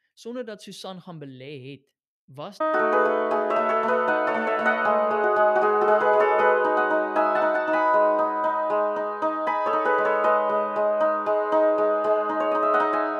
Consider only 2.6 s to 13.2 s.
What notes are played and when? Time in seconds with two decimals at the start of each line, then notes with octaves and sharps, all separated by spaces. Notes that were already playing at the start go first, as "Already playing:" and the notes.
Already playing: D#4
2.74 F#4 A4
2.79 A3
2.92 G#4 B4
3.05 A3
3.31 A3 G#4
3.50 C#5 E5
3.56 A3
3.69 A4 C#5
3.83 A3
3.88 B4 D#5
4.07 D#4 D#5 F#5
4.27 A4 C#5
4.34 A3
4.47 C#5 E5
4.59 A3
4.65 D#5 F#5
4.85 G#3 G#4
5.11 G#3
5.23 F#4
5.36 G#3
5.56 F#4
5.61 G#3 G#4
5.81 F#4 A4
5.88 G#3
6.00 G#4 B4
6.13 G#3
6.20 A4 C#5
6.38 G#3 B4 D#5
6.64 D#4
6.77 D#5 F#5
6.90 D#4
7.16 D#4 E5 G#5
7.35 F#5 A5
7.42 D#4
7.54 F#5 A5
7.67 D#4
7.73 G#5 B5
7.94 G#3
8.19 D#4
8.44 D#4
8.70 G#3
8.96 D#4
9.22 D#4
9.47 D#4 G#5 B5
9.66 A4 C#5
9.73 D#4
9.85 G#4 B4
9.98 G#3
10.05 A4 C#5
10.24 G#3 B4 D#5
10.49 G#3
10.76 G#3
11.00 D#4
11.26 G#3
11.52 D#4
11.78 G#3
12.04 G#3
12.29 D#4
12.40 C#5
12.51 D#4 D#5
12.63 E5
12.74 D#5 F#5
12.80 D#4
12.93 E5 G#5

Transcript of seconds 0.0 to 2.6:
sonder dat Susan gaan belê het, was